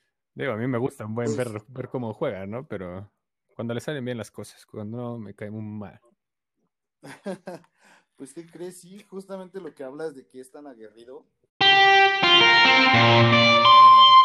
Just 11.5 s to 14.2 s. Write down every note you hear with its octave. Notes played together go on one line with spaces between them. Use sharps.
G4
F4
A#4
C4
A#2
D5
C6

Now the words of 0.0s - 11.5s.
Digo, a mí me gusta un buen ver, ver cómo juega, ¿no? Pero cuando le salen bien las cosas, cuando no me cae muy mal. Pues, ¿qué crees? Sí, justamente lo que hablas de que es tan aguerrido,